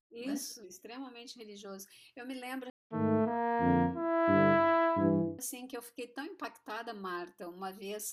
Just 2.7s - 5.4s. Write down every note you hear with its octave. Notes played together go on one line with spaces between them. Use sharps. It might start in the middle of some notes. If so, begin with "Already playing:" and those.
G#2 D#3 A3
A#3
F2 D3
E4
G2 D3
G2 E3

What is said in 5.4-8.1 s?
assim que eu fiquei tão impactada, Marta, uma vez